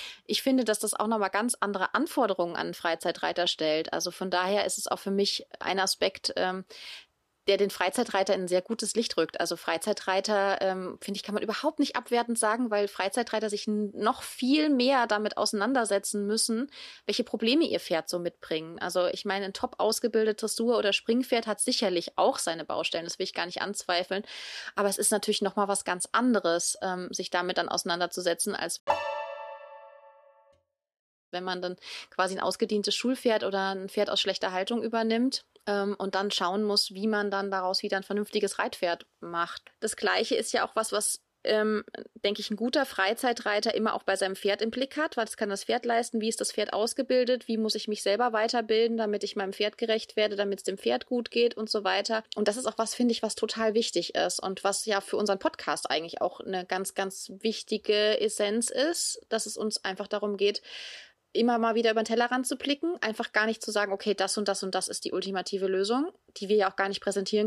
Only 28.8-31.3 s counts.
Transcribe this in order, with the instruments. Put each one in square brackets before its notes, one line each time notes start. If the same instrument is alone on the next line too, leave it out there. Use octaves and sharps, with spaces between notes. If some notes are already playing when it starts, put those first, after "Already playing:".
[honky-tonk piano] C#5 D5 E5 A5 A#5